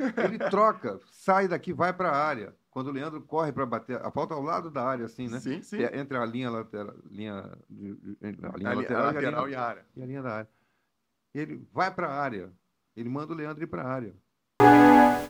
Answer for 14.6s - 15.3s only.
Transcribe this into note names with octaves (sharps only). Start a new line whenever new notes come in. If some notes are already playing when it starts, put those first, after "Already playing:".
Already playing: B2 B3 D4 G#4